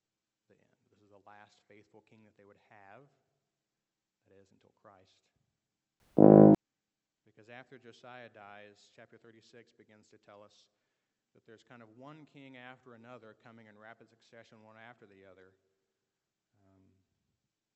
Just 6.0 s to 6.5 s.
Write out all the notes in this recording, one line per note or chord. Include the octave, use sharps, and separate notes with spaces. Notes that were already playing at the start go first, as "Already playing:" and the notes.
G#1